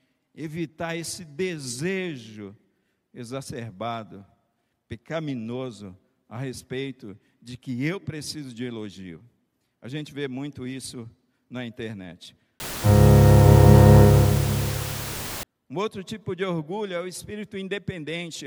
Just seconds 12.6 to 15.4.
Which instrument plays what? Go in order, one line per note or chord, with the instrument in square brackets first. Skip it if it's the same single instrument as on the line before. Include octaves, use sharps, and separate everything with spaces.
[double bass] C#2 G#2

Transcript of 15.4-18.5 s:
Um outro tipo de orgulho é o espírito independente.